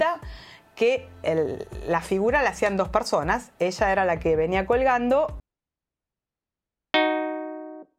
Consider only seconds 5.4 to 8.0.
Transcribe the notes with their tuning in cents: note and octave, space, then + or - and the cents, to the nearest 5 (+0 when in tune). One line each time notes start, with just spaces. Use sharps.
D#4 +0 F#4 +0